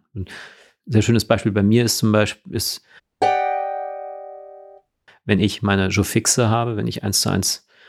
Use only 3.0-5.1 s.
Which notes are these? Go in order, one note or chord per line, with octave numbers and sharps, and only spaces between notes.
G4 D5 D#5 F#5 G5